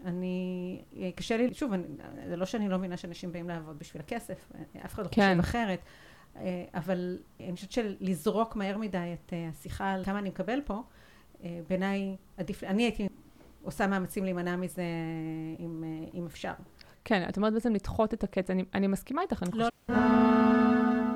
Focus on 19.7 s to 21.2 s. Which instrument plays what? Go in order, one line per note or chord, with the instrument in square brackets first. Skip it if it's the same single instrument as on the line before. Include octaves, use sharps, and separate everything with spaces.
[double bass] A3 B3